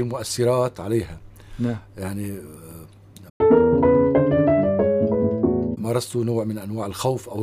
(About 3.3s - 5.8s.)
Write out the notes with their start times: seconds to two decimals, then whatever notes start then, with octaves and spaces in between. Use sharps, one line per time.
3.40 A4
3.50 E2 A#4
3.72 C#3
3.83 B4
3.93 C#3
4.15 D3 C5
4.31 D5
4.37 D3
4.47 E5
4.57 G2
4.63 D5
4.79 G#3 C#5
5.00 A2
5.12 B4
5.22 A2
5.43 E2 F#4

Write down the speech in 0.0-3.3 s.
المؤثرات عليها نعم. يعني آه،